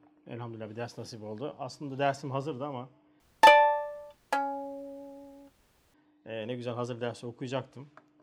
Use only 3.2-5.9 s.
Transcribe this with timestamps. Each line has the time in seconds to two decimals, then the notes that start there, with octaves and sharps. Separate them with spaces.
3.43 D5 A5
4.32 C#4